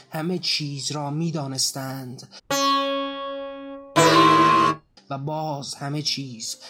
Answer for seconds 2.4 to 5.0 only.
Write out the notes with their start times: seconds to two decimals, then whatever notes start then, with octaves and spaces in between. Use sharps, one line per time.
2.51 C#4
3.96 D#2 A2 E4 B4
4.14 C6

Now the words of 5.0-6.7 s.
و باز همه چیز